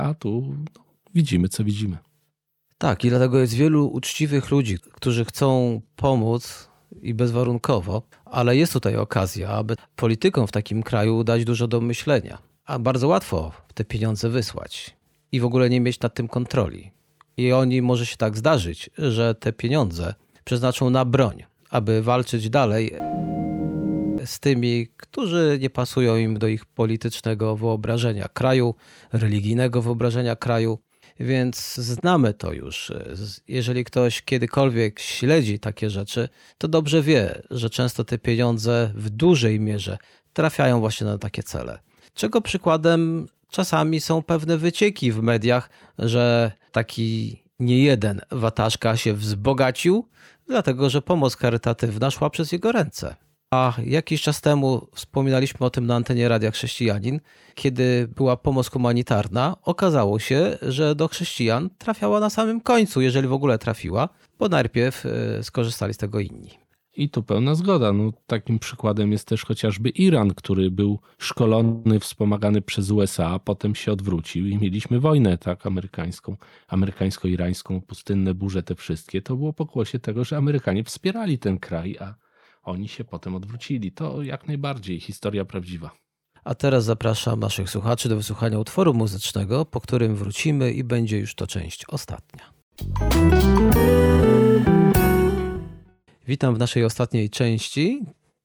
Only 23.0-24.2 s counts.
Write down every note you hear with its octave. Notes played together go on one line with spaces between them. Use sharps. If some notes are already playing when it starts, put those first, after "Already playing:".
Already playing: D#2 F5
E1
D#2
D#3
E1